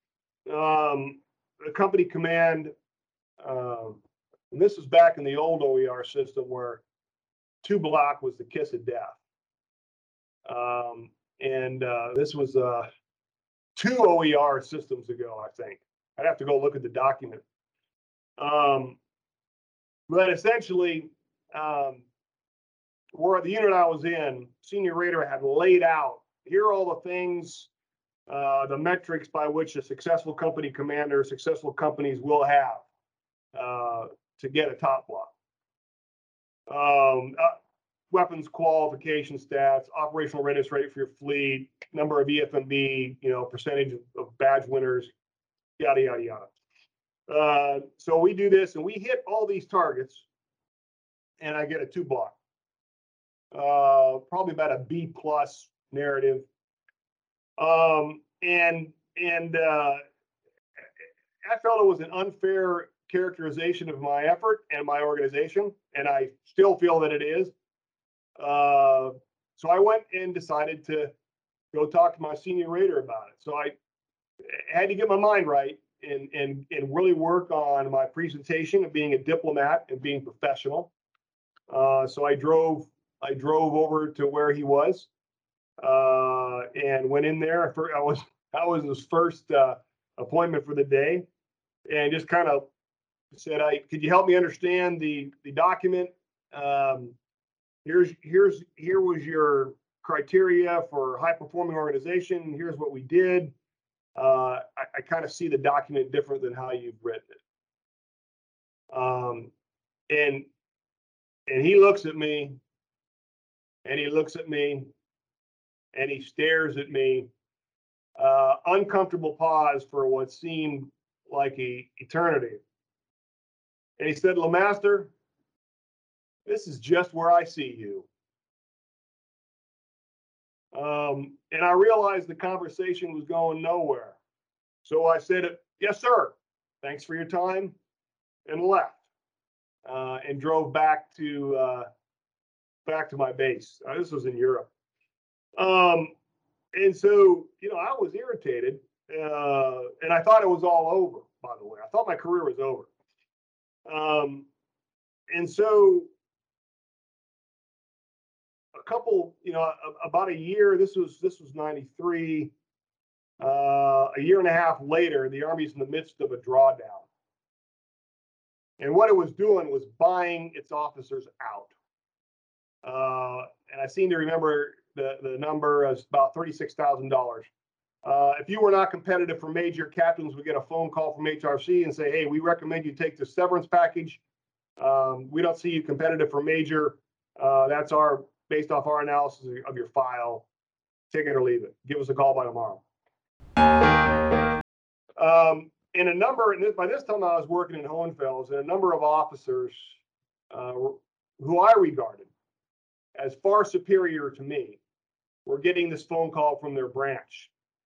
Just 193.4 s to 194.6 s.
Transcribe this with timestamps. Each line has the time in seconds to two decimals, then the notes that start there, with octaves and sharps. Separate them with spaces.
193.57 D#2 G#5
193.81 D#3 A#3
194.06 D#2
194.31 D#3 A#3